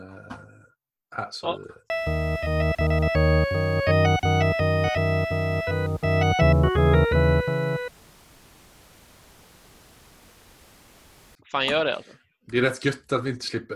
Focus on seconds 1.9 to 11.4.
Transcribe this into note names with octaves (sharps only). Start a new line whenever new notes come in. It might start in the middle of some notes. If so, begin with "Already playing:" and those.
Already playing: E5
D#2 D#3
D#2 D#3 D#5
E5
D#2 D#3 E5
E5
E5
D#2 D#3 C#5
F#2 D#3
F#2 D#3 D#5
F#5
F#2 D#3 F#5
E5
F#2 D#3 D#5
F#5
F#2 D#3 E5
F#2 D#3
F#2 D#3 B4
F#2 D#3 E5
F#5
D#2 C#3 E3 E5
F#4
D#2 C#3 E3 G#4
A#4
D#2 C#3 E3 B4
C#3 E3